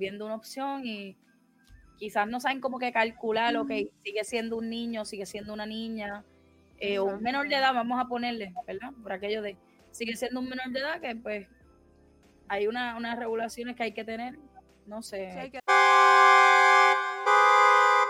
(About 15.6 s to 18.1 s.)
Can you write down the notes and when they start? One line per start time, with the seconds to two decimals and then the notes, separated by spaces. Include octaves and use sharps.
15.68 G4 C5 F#5 G#5 C6 D6
17.26 G#4 B4 C5 D6